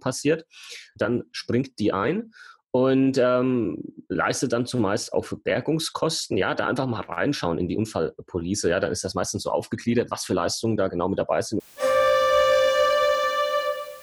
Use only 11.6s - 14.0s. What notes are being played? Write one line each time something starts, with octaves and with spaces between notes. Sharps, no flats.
C5 D5